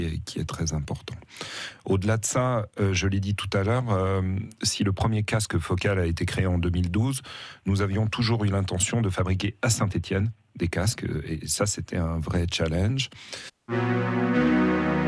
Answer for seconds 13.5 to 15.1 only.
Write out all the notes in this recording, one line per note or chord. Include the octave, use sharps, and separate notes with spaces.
A#2 F#3 B3
D#2 D#3 F#3 B3 D#4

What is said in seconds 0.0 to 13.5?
est, qui est très important. Au-delà de ça, euh, je l'ai dit tout à l'heure, euh, si le premier casque focal a été créé en 2012, nous avions toujours eu l'intention de fabriquer à Saint-Étienne des casques, et ça c'était un vrai challenge.